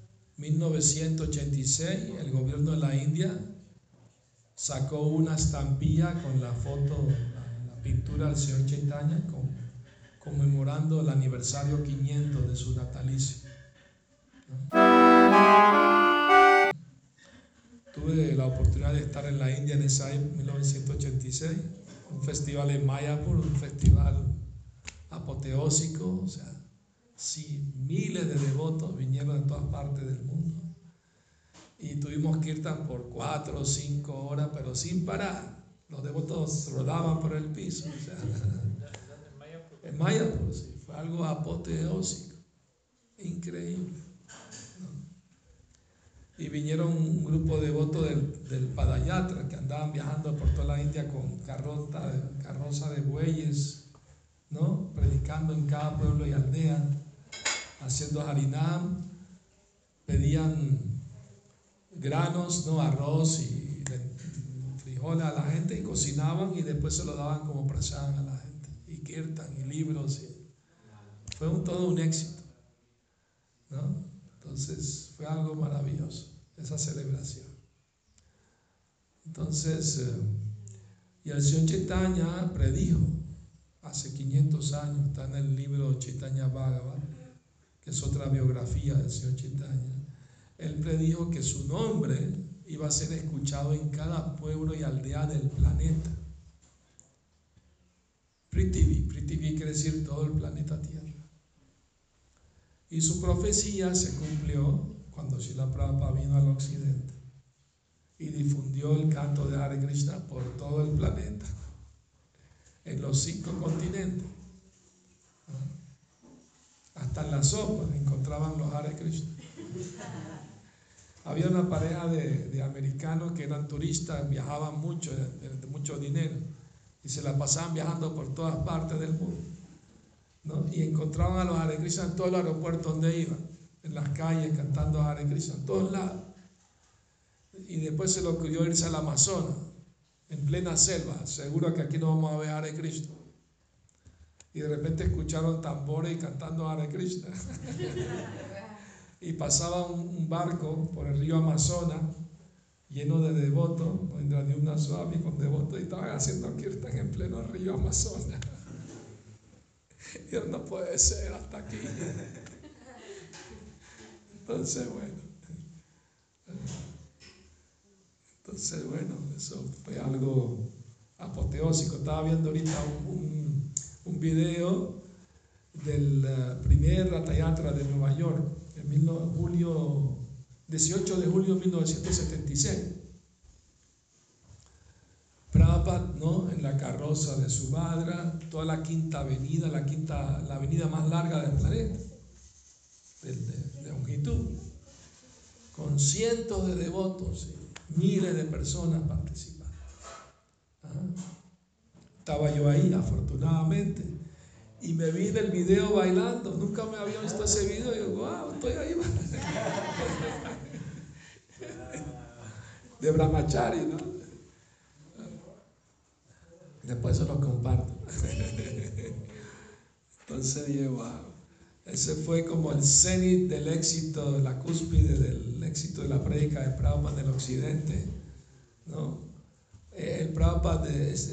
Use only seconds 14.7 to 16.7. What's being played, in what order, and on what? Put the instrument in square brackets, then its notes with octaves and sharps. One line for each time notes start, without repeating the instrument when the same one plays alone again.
[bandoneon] G3 B3 E4 [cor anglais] E5
[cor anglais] G#3 [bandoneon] G4 G#5
[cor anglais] D4 [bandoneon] F4
[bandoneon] G4 F#5